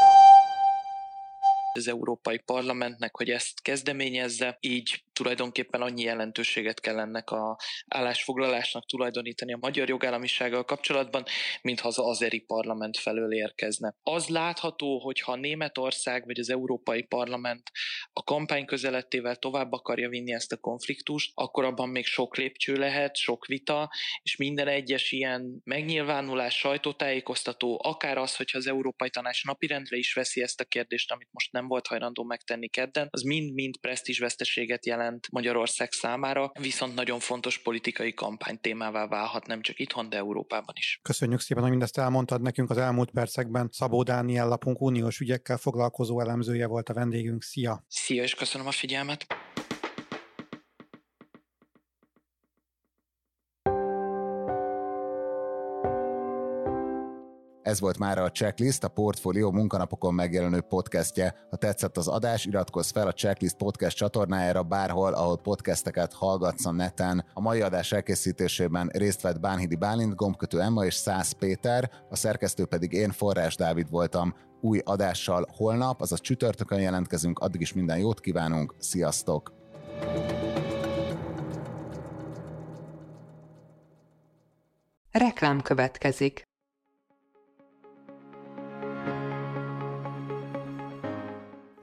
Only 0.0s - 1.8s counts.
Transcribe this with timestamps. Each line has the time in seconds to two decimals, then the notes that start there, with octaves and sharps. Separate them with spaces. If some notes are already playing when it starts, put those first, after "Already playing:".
Already playing: G5
1.42 G5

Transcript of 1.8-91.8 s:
az Európai Parlamentnek, hogy ezt kezdeményezze, így tulajdonképpen annyi jelentőséget kell ennek a állásfoglalásnak tulajdonítani a magyar jogállamisággal kapcsolatban, mintha az azeri parlament felől érkezne. Az látható, hogy ha Németország vagy az Európai Parlament a kampány közelettével tovább akarja vinni ezt a konfliktust, akkor abban még sok lépcső lehet, sok vita, és minden egyes ilyen megnyilvánulás, sajtótájékoztató, akár az, hogyha az Európai Tanács napirendre is veszi ezt a kérdést, amit most nem volt hajlandó megtenni kedden, az mind-mind presztízsveszteséget jelent jelent Magyarország számára, viszont nagyon fontos politikai kampány témává válhat nem csak itthon, de Európában is. Köszönjük szépen, hogy mindezt elmondtad nekünk az elmúlt percekben. Szabó Dániel lapunk uniós ügyekkel foglalkozó elemzője volt a vendégünk. Szia! Szia, és köszönöm a figyelmet! Ez volt már a Checklist, a Portfolio munkanapokon megjelenő podcastje. Ha tetszett az adás, iratkozz fel a Checklist podcast csatornájára bárhol, ahol podcasteket hallgatsz a neten. A mai adás elkészítésében részt vett Bánhidi Bálint, Gombkötő Emma és Szász Péter, a szerkesztő pedig én, Forrás Dávid voltam. Új adással holnap, azaz csütörtökön jelentkezünk, addig is minden jót kívánunk, sziasztok! Reklám következik.